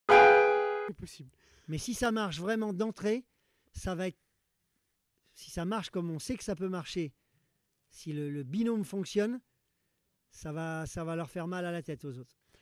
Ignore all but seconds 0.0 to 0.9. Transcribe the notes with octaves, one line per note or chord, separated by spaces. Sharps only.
G#4 B4 F5 G5 G#5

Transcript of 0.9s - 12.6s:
est possible. Mais si ça marche vraiment d'entrée, ça va être. Si ça marche comme on sait que ça peut marcher, si le, le binôme fonctionne, ça va, ça va leur faire mal à la tête aux autres.